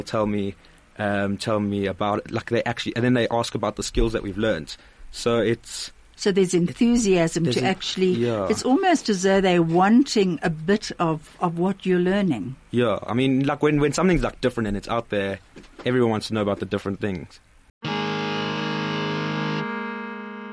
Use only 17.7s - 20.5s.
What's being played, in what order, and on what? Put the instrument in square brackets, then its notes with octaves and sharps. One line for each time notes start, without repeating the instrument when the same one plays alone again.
[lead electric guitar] D#3 G#4 [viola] G#3 A#3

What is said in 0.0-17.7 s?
Tell me, um, tell me about it." Like they actually, and then they ask about the skills that we've learned. So it's So there's enthusiasm There's to en- actually, yeah. it's almost as though they're wanting a bit of, of what you're learning. Yeah, I mean, like when when something's like different and it's out there, everyone wants to know about the different things,